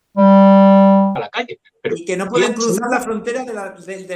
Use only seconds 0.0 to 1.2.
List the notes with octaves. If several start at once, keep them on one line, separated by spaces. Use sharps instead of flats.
G3